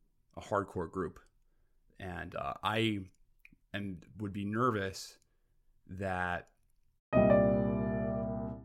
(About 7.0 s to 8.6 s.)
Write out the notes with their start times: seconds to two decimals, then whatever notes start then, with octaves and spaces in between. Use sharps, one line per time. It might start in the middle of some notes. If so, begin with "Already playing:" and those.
7.13 C2 A#2 G3 D#5
7.30 D5